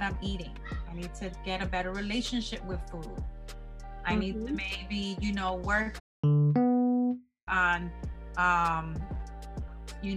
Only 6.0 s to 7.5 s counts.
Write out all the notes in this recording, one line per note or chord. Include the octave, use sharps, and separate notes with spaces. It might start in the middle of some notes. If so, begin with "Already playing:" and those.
D3
B3